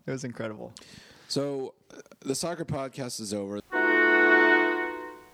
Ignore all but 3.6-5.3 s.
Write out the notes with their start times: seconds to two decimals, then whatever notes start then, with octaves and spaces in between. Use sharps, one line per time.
3.73 A3 B3 D#4 F4 F#4